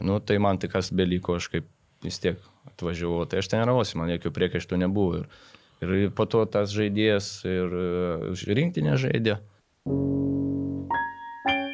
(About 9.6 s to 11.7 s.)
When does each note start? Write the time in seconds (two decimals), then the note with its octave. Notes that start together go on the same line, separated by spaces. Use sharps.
9.86 F#1 C#3
10.90 A#5 G#6
11.45 C#4 G5 A6 D7 G7